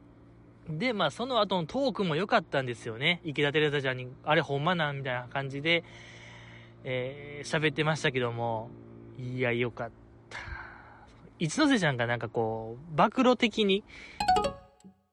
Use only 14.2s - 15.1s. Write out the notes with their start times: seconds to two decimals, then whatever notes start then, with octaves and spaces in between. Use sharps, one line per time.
14.21 G#5
14.28 F#5
14.36 G#4
14.44 C#5